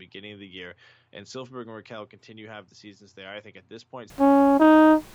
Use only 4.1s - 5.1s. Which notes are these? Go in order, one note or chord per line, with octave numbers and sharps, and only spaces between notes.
C#4
D#4